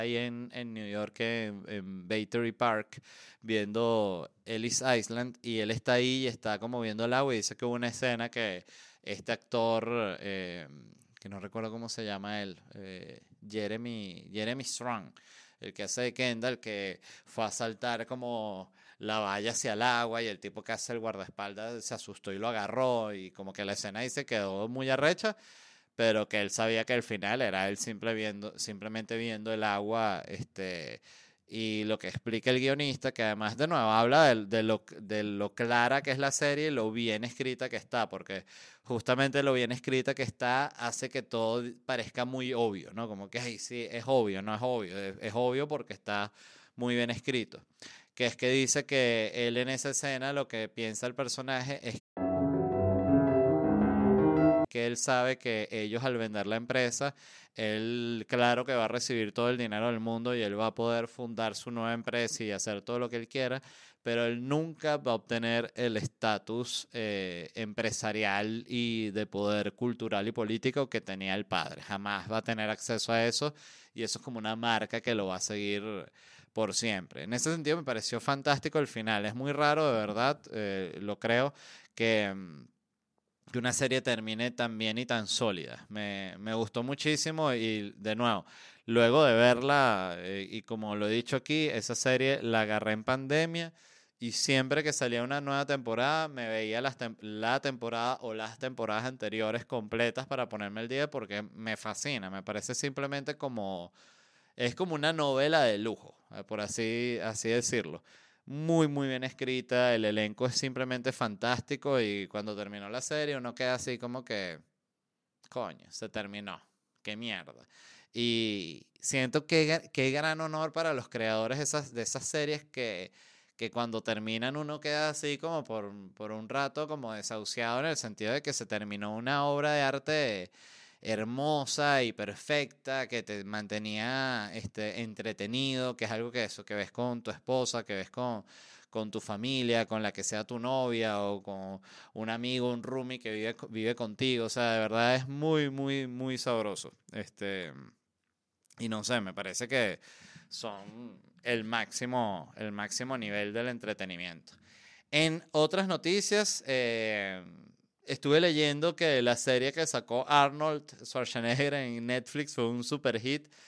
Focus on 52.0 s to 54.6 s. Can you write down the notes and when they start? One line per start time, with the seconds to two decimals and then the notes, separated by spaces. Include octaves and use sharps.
52.17 F#2 E5
52.36 C#3
52.54 F#3
52.72 G1 E5
52.91 F#2
52.99 E5
53.08 C#3
53.27 C3 E5
53.46 D#3
53.64 C#2
53.81 C#2
54.00 C3
54.18 D#3
54.36 D#3 E5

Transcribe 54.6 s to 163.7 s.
que él sabe que ellos al vender la empresa, él claro que va a recibir todo el dinero del mundo y él va a poder fundar su nueva empresa y hacer todo lo que él quiera, pero él nunca va a obtener el estatus eh, empresarial y de poder cultural y político que tenía el padre. Jamás va a tener acceso a eso y eso es como una marca que lo va a seguir por siempre. En ese sentido me pareció fantástico el final. Es muy raro, de verdad, eh, lo creo, que, mm, que, una serie termine tan bien y tan sólida. Me, me gustó muchísimo y de nuevo, luego de verla, eh, y como lo he dicho aquí, esa serie la agarré en pandemia. Y siempre que salía una nueva temporada, me veía la temporada o las temporadas anteriores completas para ponerme el día porque me fascina. Me parece simplemente como, es como una novela de lujo, eh, por así, así decirlo. Muy, muy bien escrita, el elenco es simplemente fantástico y cuando terminó la serie uno queda así como que, coño, se terminó, qué mierda. Y siento que qué gran honor para los creadores de esas, de esas series que, que cuando terminan uno queda así como por, por un rato como desahuciado en el sentido de que se terminó una obra de arte hermosa y perfecta, que te mantenía este, entretenido, que es algo que eso, que ves con tu esposa, que ves con, con tu familia, con la que sea tu novia o con un amigo, un roomie que vive, vive contigo. O sea, de verdad es muy, muy, muy sabroso. Este, y no sé, me parece que son el máximo, el máximo nivel del entretenimiento. En otras noticias, eh, estuve leyendo que la serie que sacó Arnold Schwarzenegger en Netflix fue un super hit.